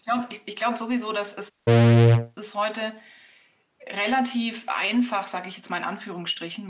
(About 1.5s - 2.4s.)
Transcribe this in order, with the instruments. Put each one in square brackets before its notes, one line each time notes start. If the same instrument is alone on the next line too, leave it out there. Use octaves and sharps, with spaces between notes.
[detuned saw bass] A#2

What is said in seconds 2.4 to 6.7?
ist heute relativ einfach, sage ich jetzt mal in Anführungsstrichen,